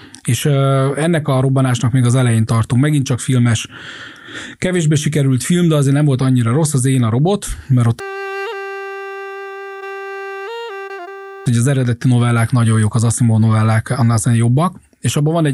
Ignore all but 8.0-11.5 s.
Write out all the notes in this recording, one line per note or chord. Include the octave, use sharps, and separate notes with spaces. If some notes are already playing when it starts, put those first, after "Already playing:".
Already playing: G4
A#4
G4
G4
A#4
G4
G4
F4
G4